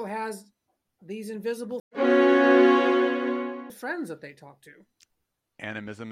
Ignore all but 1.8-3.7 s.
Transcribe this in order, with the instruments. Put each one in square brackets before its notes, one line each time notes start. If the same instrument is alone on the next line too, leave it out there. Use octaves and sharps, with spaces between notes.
[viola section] B3 C#4 F4 F#4 C#5